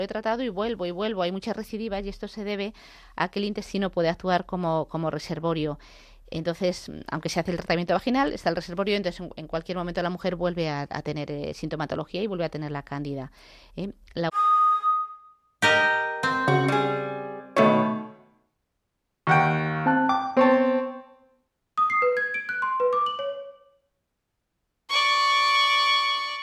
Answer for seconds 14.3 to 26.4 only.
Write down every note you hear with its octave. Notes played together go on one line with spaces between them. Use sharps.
D#6
G4 A#4 D#5
C4
C#3 F#4
G3 G#4
B2 D#3 A3 C#5
D#2 F#5 G5 C#6
C4 A5 F#6
G5 D6
B3 C4 C5 C#5 A5
D#6
C7
B4
G#6
D7
F#6
C6
B4
D6
F#7
C#5
D5 C#6